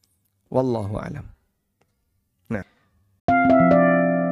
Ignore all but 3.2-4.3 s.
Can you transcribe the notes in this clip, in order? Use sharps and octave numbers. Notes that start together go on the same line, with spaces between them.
C4 F5
C4 E5
F3
D5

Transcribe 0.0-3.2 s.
Wallahu alam. Nah,